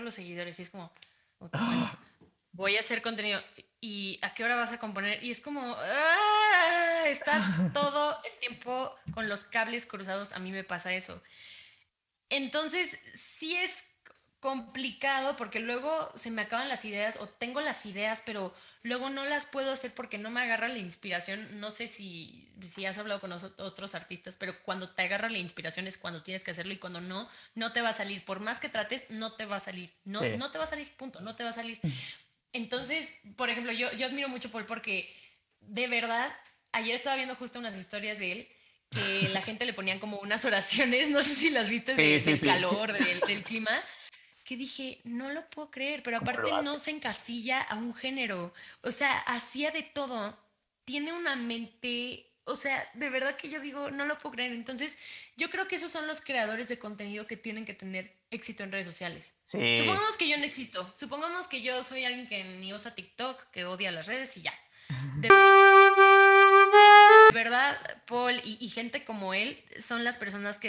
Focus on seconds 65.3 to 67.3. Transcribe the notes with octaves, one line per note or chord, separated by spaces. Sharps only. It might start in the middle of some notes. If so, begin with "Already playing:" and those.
Already playing: G4
G4
G#4
A4